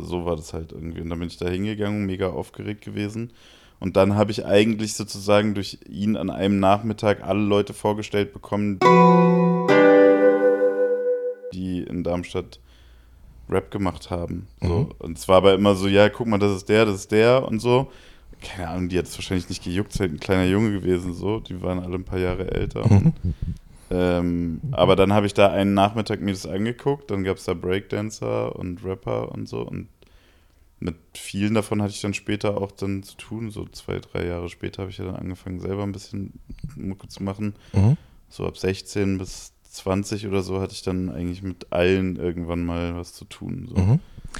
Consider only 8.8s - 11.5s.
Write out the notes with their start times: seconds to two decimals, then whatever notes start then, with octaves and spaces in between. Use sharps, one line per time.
8.81 F3 F#4 B4
9.68 G#3 D4 G4 B4